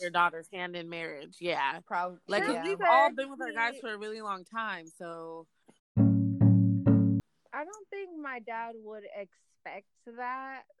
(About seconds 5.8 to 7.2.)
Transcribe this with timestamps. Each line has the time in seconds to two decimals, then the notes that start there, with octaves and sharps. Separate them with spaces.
5.97 A2 F#3 A3 C#4
6.41 A2 F#3 A3 C#4
6.86 A2 F#3 A3 C#4